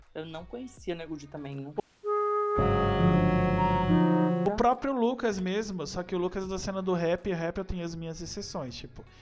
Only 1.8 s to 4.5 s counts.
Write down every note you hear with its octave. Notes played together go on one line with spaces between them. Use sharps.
G#4
G1 G#2 C#3 F#3
D3 F3
A#5
F3 D#4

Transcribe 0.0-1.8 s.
Eu não conhecia Nego Di também. Nunca...